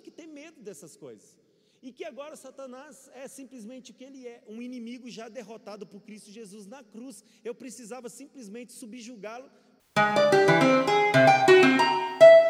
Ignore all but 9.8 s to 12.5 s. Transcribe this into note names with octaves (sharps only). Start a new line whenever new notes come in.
G#3
D5
G4
E3
C4
G#4
C3
G5
F#4
C4
A#5
E5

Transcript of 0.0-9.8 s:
que ter medo dessas coisas. E que agora Satanás é simplesmente o que ele é, um inimigo já derrotado por Cristo Jesus na cruz. Eu precisava simplesmente subjugá-lo